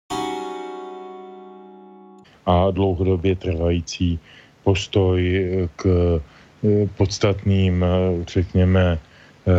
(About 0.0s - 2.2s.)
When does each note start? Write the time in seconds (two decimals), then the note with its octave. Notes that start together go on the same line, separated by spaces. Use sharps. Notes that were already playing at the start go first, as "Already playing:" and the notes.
0.10 F#3 G3 C#4 D#4 F#4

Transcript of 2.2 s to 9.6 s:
a dlouhodobě trvající postoj k eh, podstatným, eh, řekněme,